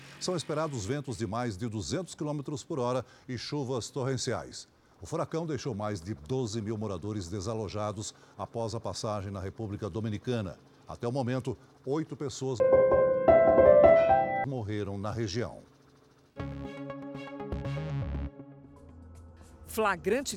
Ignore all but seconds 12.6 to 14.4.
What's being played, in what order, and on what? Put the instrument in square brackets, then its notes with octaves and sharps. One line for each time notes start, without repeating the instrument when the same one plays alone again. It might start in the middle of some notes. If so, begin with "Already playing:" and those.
Already playing: [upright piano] B4 C5
C5
C5
E5
E5
C5
D5
E5
G5